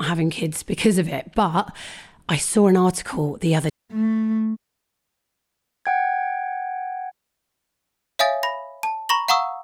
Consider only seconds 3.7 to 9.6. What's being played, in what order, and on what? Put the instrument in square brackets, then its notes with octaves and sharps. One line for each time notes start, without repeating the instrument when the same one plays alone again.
[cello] A3
[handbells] F#5 G5 G#6
[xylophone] C#5 E5 F5 G#5 D#6 A6
B5 A#6
A5
A#5 B5 C#6 A#6 F#7
F5 F#5 A#5 C#6 D#6 E6